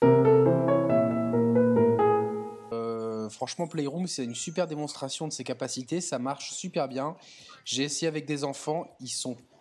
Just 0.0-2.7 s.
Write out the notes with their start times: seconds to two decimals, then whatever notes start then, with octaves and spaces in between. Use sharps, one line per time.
0.02 C3 A#4
0.25 A4
0.46 E3 C5
0.68 C#5
0.89 A#2 E5
1.11 E5
1.33 A#2 A#4
1.55 B4
1.76 A2 A#4
1.99 G#4